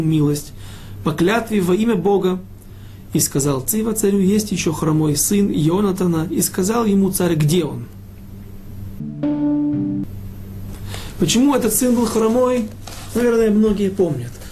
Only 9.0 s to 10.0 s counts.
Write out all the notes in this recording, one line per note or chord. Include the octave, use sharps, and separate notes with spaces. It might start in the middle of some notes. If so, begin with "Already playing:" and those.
Already playing: D3 A3
D4
C3 G3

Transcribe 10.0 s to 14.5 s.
Почему этот сын был хромой? Наверное, многие помнят,